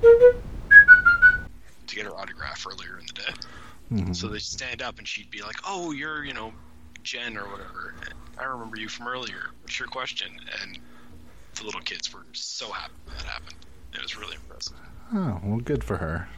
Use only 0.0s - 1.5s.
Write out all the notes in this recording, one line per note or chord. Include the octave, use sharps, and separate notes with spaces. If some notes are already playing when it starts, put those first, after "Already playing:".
A#4
B4
G#6
F#6
F6
F#6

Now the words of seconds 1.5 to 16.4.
to get her autograph earlier in the day. Mhm. So they'd stand up and she'd be like, "Oh, you're, you know, Jen or whatever. I remember you from earlier. What's your question?" And the little kids were so happy that happened. It was really impressive. Oh, well, good for her.